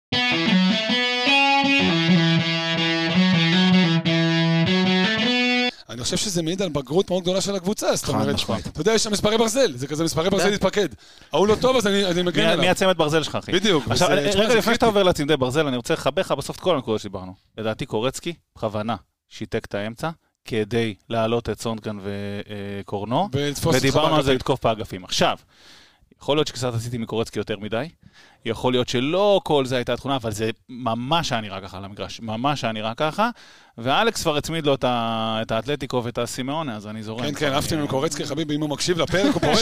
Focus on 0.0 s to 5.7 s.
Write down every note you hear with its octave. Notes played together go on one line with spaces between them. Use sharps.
B3
E3
A3
F#3
A3
B3
C#4
C#4
F#3
E3
F#3
E3
E3
E3
E3
F#3
E3
F#3
F#3
E3
E3
F#3
F#3
A3
A3
B3